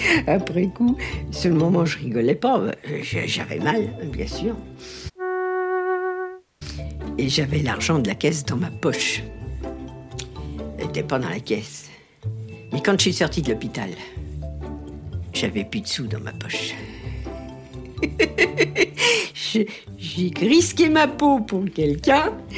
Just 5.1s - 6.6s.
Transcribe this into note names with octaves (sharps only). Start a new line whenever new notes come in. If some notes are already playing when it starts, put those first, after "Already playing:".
F#4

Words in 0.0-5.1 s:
après coup. Sur le moment, je rigolais pas. J'avais mal, bien sûr.